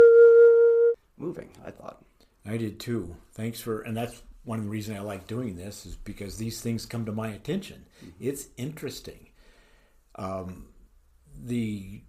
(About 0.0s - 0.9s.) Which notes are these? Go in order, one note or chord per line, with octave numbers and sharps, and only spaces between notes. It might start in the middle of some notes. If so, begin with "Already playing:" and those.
Already playing: A#4